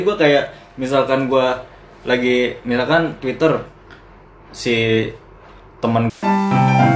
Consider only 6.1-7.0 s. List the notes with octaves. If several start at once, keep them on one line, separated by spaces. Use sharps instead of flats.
G3 A5
C3 G5
G5
A2 F5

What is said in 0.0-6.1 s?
gue kayak misalkan gue lagi misalkan Twitter si teman